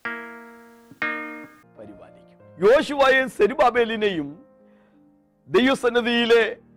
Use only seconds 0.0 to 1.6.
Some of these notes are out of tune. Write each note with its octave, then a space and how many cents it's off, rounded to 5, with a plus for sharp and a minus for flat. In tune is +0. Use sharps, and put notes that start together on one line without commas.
A#3 +0 E4 +0
A#3 +0 D#4 -35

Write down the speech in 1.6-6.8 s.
പരിപാലിക്കും. യോശുവായും സെരുബാബേലിനെയും ദൈവസന്നിധിയിലെ